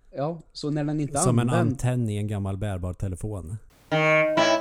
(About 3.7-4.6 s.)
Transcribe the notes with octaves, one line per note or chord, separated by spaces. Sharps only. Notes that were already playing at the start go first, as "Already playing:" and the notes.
D#3
A2 E4